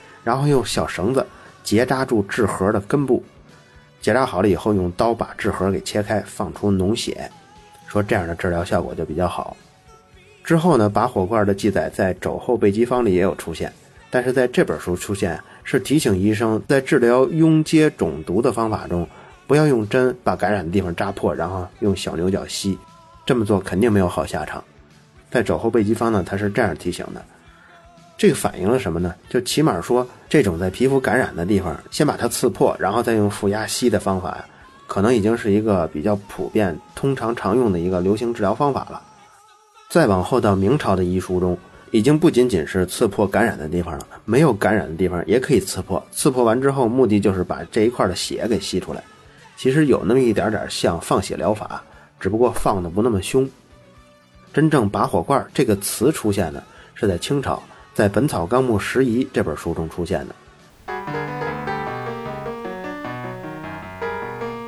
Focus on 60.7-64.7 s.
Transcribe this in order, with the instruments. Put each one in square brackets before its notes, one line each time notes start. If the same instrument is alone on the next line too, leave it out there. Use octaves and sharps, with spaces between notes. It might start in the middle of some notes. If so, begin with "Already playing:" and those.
[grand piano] G3 F#4 G#4
D3
G#4 A#4
B3
G#4 A#4
D2
G3 G4 A4
B2
A#3
C#2
A#3
F#3
D4
B2
F#3
D#3
F#2
F#2
G3 G#4 A#4
B2
A#3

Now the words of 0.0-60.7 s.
然后用小绳子结扎住痔核的根部，结扎好了以后，用刀把痔核给切开，放出脓血，说这样的治疗效果就比较好。之后呢，拔火罐的记载在《肘后备急方》里也有出现，但是在这本书出现是提醒医生在治疗痈疖肿毒的方法中。不要用针把感染的地方扎破，然后用小牛角吸，这么做肯定没有好下场。在肘后备急方呢，它是这样提醒的。这个反映了什么呢？就起码说，这种在皮肤感染的地方，先把它刺破，然后再用负压吸的方法呀，可能已经是一个比较普遍、通常常用的一个流行治疗方法了。再往后到明朝的医书中，已经不仅仅是刺破感染的地方了，没有感染的地方也可以刺破。刺破完之后，目的就是把这一块的血给吸出来。其实有那么一点点像放血疗法，只不过放的不那么凶。真正拔火罐这个词出现的是在清朝，在《本草纲目拾遗》这本书中出现的。